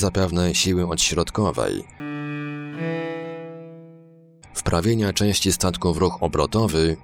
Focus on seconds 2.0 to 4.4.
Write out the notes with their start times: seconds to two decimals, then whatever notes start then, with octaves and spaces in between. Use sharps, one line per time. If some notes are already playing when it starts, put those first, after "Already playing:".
Already playing: D3
2.74 E3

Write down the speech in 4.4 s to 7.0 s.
wprawienia części statku w ruch obrotowy